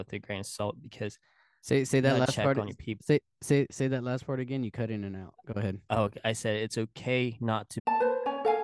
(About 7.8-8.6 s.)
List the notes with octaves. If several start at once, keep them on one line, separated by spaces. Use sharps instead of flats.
A5
B4 C5
C#4 C#5 G#5
A4 F5 G#5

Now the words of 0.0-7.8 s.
with a grain of salt because Say say that last part. on your people. Say say say that last part again. You cut in and out. Go ahead. Oh, I said it's okay not to